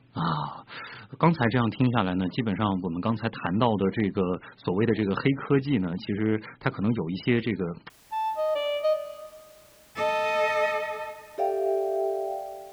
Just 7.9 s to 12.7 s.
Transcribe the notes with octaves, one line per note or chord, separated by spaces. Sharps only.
A5
D#5
D5
D#5
A4 D#5
G4 A4 D5 E5 F5 G5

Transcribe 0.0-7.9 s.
啊，刚才这样听下来呢，基本上我们刚才谈到的这个所谓的这个黑科技呢，其实它可能有一些这个